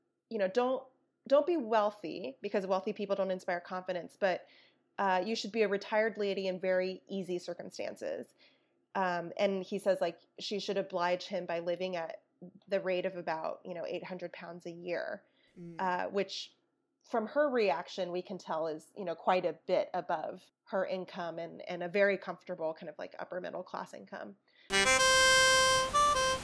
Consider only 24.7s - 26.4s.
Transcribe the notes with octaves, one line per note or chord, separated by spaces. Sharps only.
G3
C4
C5
D5
C5